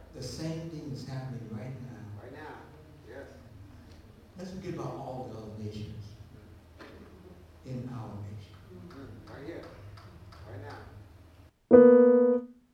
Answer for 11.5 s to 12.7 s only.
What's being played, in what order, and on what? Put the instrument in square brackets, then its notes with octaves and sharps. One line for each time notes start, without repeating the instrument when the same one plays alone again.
[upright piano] A#3 B3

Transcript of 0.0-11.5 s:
The same thing is happening right now. Right now. Yes. Let's forget about all the other nations in our nation. mm. Right here. Right now.